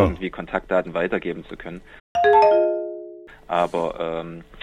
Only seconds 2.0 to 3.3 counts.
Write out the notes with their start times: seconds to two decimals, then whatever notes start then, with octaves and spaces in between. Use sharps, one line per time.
2.15 F5
2.24 G#4
2.33 A5
2.42 D#5
2.51 F4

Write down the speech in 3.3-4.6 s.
Aber ähm,